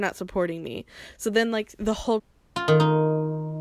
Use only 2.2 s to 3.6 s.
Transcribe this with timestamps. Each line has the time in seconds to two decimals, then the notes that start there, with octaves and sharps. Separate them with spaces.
2.56 F4
2.68 D#3
2.80 D#4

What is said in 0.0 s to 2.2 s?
not supporting me. So then, like, the whole